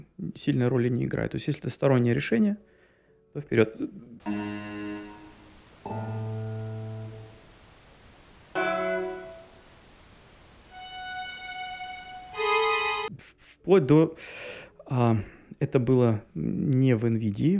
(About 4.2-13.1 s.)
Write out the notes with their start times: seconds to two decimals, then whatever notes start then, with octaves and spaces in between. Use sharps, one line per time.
4.26 G#2
5.86 A2 A5
8.55 F#3 E4
10.72 F#5
12.35 G#4 A4 B5 C6 D#6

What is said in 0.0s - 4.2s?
сильной роли не играют. То есть если это стороннее решение, то вперед.